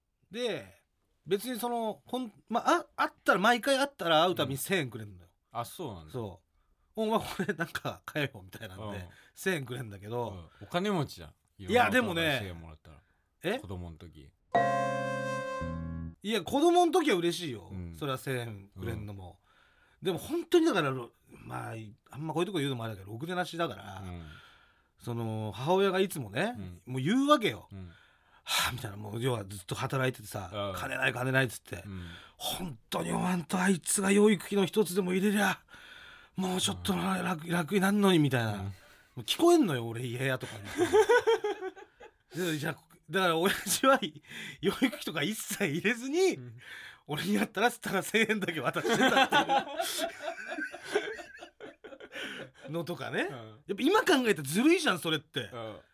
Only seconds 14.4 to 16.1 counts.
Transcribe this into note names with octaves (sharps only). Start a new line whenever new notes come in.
C3 G#3 C#4 C5 F5
E1 E2